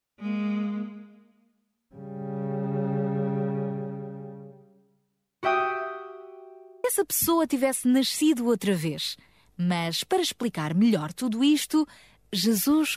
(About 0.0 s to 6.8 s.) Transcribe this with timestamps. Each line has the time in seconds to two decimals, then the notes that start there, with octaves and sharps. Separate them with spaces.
0.20 G#3 A#3
1.95 C#3 G3
5.43 F#4 G4 E5 G5 D#6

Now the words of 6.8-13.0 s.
essa pessoa tivesse nascido outra vez. Mas para explicar melhor tudo isto, Jesus